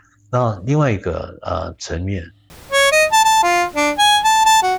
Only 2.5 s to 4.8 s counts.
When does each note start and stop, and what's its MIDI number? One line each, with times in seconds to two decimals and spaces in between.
2.72 2.90 73
2.92 3.05 75
3.12 3.25 81
3.25 3.41 81
3.43 3.64 65
3.76 3.91 62
3.99 4.18 80
4.24 4.46 81
4.46 4.59 81
4.63 4.75 66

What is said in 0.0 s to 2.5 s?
那另外一个呃层面，